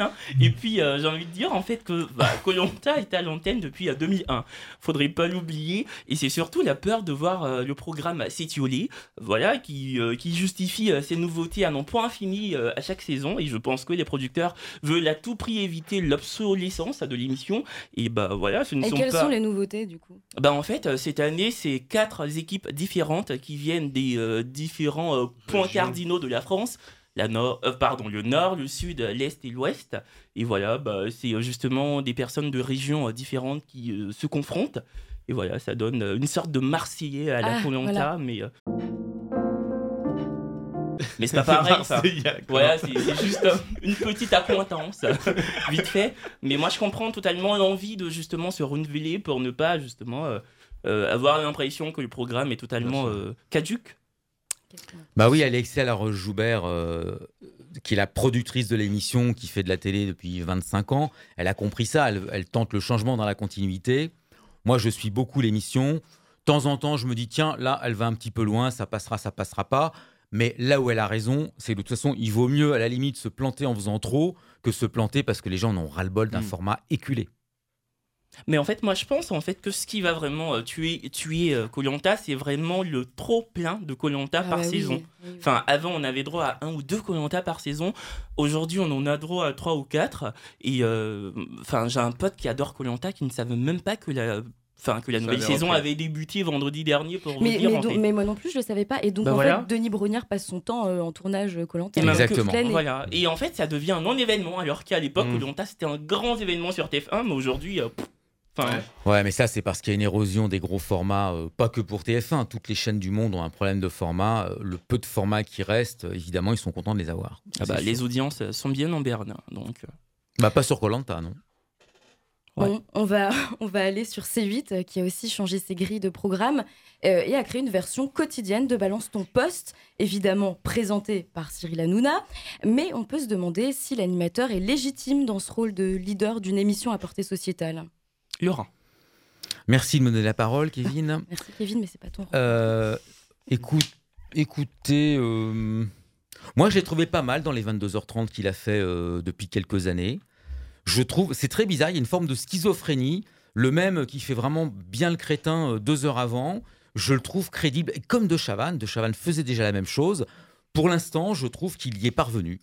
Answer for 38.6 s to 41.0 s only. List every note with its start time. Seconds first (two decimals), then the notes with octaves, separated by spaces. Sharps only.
38.67 A#1 A2 F3 A#3
39.32 C4
39.35 A#1 A2 F3 A#3
39.71 C4
40.05 D2 C3 D#3 D4
40.74 C3 D#3 F4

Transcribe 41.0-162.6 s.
mais c'est pas pareil. voilà, c'est juste une petite appointance, vite fait. Mais moi, je comprends totalement l'envie de justement se renouveler pour ne pas justement avoir l'impression que le programme est totalement caduque. Bah oui, Alexia Laroche-Joubert qui est la productrice de l'émission, qui fait de la télé depuis 25 ans, elle a compris ça, elle, tente le changement dans la continuité. Moi, je suis beaucoup l'émission. De temps en temps, je me dis, tiens, là, elle va un petit peu loin, ça passera, ça passera pas. Mais là où elle a raison, c'est de toute façon, il vaut mieux à la limite se planter en faisant trop que se planter parce que les gens n'ont ras-le-bol d'un mm. format éculé. Mais en fait, moi, je pense en fait que ce qui va vraiment euh, tuer tuer euh, Koh-Lanta, c'est vraiment le trop plein de Koh-Lanta Ah par bah saison. oui, oui. Enfin, avant, on avait droit à un ou deux Koh-Lanta par saison. Aujourd'hui, on en a droit à trois ou quatre. Et euh, enfin, j'ai un pote qui adore Koh-Lanta qui ne savait même pas que la, enfin, que la nouvelle avait saison repris. avait débuté vendredi dernier pour Mais, vous dire. mais en fait. mais moi non plus, je le savais pas. Et donc, Bah en voilà. fait, Denis Brognard passe son temps euh, en tournage Colanta. Et même que- Exactement. Voilà. Et en fait, ça devient un non-événement, alors qu'à l'époque, Mm. Koh-Lanta, c'était un grand événement sur TF1, mais aujourd'hui, euh, enfin, Ouais. Ouais, mais ça, c'est parce qu'il y a une érosion des gros formats, euh, pas que pour TF1. Toutes les chaînes du monde ont un problème de format. Euh, Le peu de formats qui restent, euh, évidemment, ils sont contents de les avoir. ah bah, les audiences sont bien en berne. Donc, euh, Bah, pas sur Colanta, non. Ouais. On va, on va aller sur C8, euh, qui a aussi changé ses grilles de programme euh, et a créé une version quotidienne de Balance ton poste, évidemment présentée par Cyril Hanouna. Mais on peut se demander si l'animateur est légitime dans ce rôle de leader d'une émission à portée sociétale. Laurent. Merci de me donner la parole, Kevin. Merci Kevin, mais c'est pas rôle. Euh, écoute, écoutez, euh, moi j'ai trouvé pas mal dans les 22h30 qu'il a fait euh, depuis quelques années. Je trouve, c'est très bizarre, il y a une forme de schizophrénie. Le même qui fait vraiment bien le crétin euh, deux heures avant, je le trouve crédible, Et comme De Chavannes. De Chavannes faisait déjà la même chose. Pour l'instant, je trouve qu'il y est parvenu.